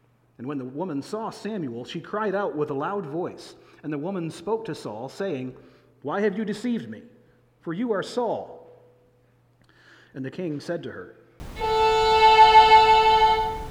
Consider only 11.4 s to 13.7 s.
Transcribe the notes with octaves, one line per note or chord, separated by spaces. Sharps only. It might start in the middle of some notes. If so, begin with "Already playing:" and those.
A4 F#5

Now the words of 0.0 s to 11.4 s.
And when the woman saw Samuel, she cried out with a loud voice. And the woman spoke to Saul, saying, Why have you deceived me? For you are Saul. And the king said to her,